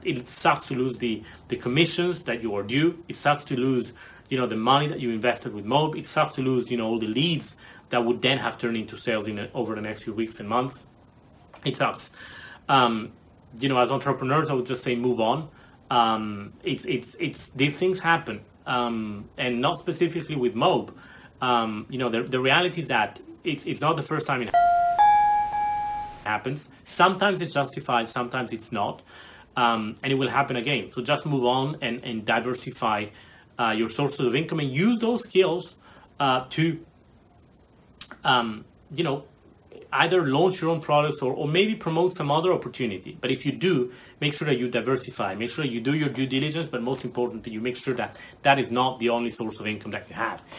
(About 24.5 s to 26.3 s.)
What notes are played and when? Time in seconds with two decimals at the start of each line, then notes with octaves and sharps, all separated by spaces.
24.54 F5
24.99 G#5
25.53 G#5